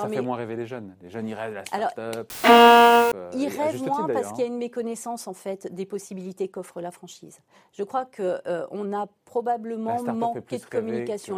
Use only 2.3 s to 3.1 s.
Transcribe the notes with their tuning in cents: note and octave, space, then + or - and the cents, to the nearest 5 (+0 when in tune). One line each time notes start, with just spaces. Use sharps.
A#3 +20